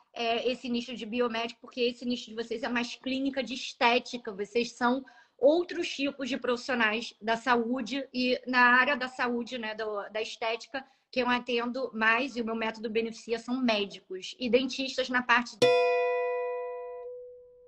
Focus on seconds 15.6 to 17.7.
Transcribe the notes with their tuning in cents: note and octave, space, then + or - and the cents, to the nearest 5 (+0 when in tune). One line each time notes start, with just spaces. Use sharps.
B4 +0 F5 -10